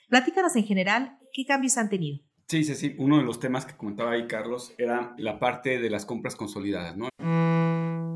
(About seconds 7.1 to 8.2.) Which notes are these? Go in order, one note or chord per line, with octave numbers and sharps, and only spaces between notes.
E3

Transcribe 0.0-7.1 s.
Platícanos en general qué cambios han tenido. Sí, sí, sí. Uno de los temas que comentaba ahí Carlos era la parte de las compras consolidadas, ¿no?